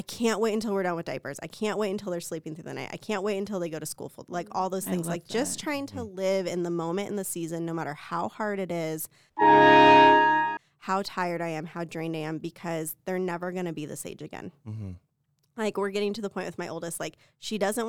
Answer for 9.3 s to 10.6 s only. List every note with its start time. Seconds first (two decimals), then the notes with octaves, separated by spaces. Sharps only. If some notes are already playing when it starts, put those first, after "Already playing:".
9.40 C#2 D#4 F4 G#4 G#5 A#5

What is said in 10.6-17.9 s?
how tired I am, how drained I am, because they're never gonna be this age again. Mm-hmm. Like we're getting to the point with my oldest, like she doesn't